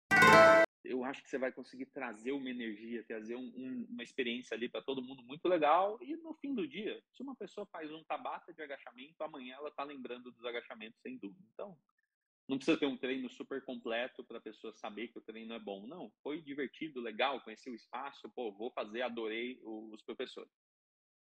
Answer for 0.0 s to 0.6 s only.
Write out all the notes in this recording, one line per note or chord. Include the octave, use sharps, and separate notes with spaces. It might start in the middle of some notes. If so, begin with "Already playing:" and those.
G4
F#4
C5
A4
E4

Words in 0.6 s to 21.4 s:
eu acho que você vai conseguir trazer uma energia, trazer um, um, uma experiência ali para todo mundo muito legal. E no fim do dia, se uma pessoa faz um tabata de agachamento, amanhã ela está lembrando dos agachamentos, sem dúvida. Então, não precisa ter um treino super completo para a pessoa saber que o treino é bom. Não, foi divertido, legal, conheci o espaço, pô, vou fazer, adorei os professores.